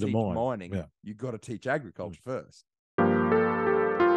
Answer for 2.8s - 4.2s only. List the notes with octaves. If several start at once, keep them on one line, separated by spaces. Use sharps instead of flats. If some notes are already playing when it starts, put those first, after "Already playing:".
G2 F3 A#3 G4
A4
G4
F4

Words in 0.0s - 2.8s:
can to teach mine, mining. yeah. You got to teach agriculture first.